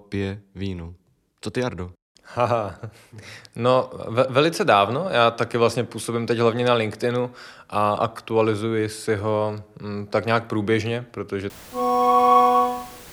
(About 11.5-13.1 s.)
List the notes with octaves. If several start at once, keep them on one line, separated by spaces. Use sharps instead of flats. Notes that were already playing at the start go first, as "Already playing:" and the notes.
B3 C#6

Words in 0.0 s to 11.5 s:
pije víno. Co ty, Jardo? Haha. No, ve- velice dávno. Já taky vlastně působím teď hlavně na LinkedInu a aktualizuji si ho m, mm, tak nějak průběžně, protože